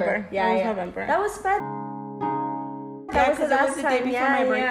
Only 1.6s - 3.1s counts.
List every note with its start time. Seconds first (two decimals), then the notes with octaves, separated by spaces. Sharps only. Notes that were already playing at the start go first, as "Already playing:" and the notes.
Already playing: C#3 G#3 D#4 G#4
2.21 C#3 G#3 D#4 G#4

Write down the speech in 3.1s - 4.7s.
yeah, That was the because it last was the time. day before yeah, my yeah.